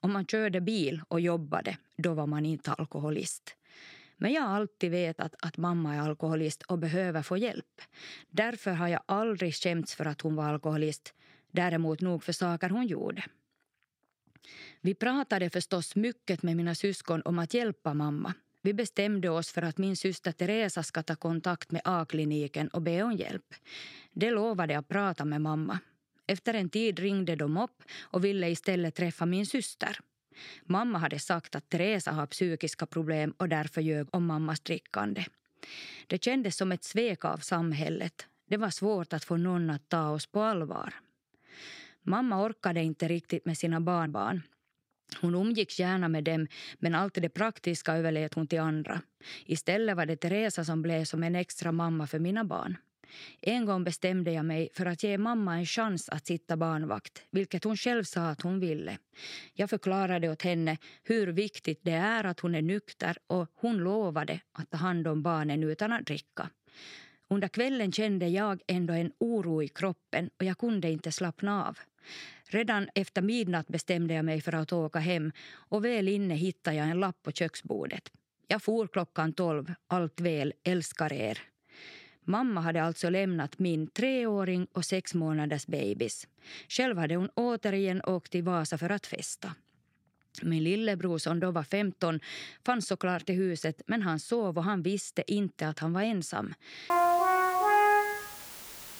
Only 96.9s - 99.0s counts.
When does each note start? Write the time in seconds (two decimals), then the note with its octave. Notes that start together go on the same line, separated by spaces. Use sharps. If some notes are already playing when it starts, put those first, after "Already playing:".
Already playing: F4
97.19 F#4
97.61 G#4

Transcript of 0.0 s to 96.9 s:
Om man körde bil och jobbade, då var man inte alkoholist. Men jag har alltid vetat att mamma är alkoholist och behöver få hjälp. Därför har jag aldrig skämts för att hon var alkoholist. Däremot nog för saker hon gjorde. Vi pratade förstås mycket med mina syskon om att hjälpa mamma. Vi bestämde oss för att min syster Teresa ska ta kontakt med A-kliniken och be om hjälp. Det lovade att prata med mamma. Efter en tid ringde de upp och ville istället träffa min syster. Mamma hade sagt att Teresa har psykiska problem och därför ljög om mammas drickande. Det kändes som ett svek av samhället. Det var svårt att få någon att ta oss på allvar. Mamma orkade inte riktigt med sina barnbarn. Hon umgicks gärna med dem, men allt det praktiska överlät hon till andra. Istället var det Teresa som blev som en extra mamma för mina barn. En gång bestämde jag mig för att ge mamma en chans att sitta barnvakt, vilket hon själv sa att hon ville. Jag förklarade åt henne hur viktigt det är att hon är nykter och hon lovade att ta hand om barnen utan att dricka. Under kvällen kände jag ändå en oro i kroppen och jag kunde inte slappna av. Redan efter midnatt bestämde jag mig för att åka hem och väl inne hittade jag en lapp på köksbordet. Jag for klockan tolv, allt väl, älskar er. Mamma hade alltså lämnat min treåring och sex månaders bebis. Själv hade hon återigen åkt till Vasa för att festa. Min lillebror som då var 15 fanns såklart i huset men han sov och han visste inte att han var ensam.